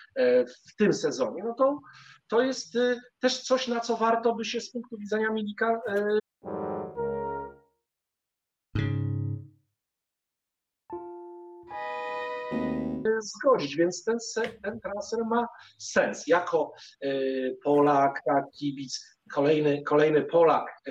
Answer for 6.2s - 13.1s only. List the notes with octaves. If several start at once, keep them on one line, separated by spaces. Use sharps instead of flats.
F2 G#2 D#3 F#3 G3 C4
C#2 A#4
G#2 C#3
F4 A5
B4 D#5 G#5
D#2 A3 C4 F#4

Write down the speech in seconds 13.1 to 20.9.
zgodzić, więc ten, ten transfer ma sens. Jako Polak, tak, kibic, kolejny, kolejny Polak,